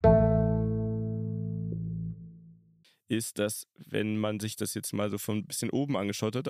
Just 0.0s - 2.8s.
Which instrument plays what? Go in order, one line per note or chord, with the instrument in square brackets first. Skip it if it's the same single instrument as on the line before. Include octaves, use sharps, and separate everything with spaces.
[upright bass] A1 E3 [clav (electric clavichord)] A3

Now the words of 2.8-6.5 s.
ist, dass, wenn man sich das jetzt mal so von ein bisschen oben angeschaut hat